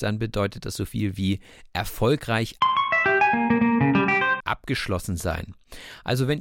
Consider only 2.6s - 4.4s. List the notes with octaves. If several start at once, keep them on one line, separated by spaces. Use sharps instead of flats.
C6
C#6
E5
G4
G#5
A#3
A#3
A#3
C#3
G3
G4
C5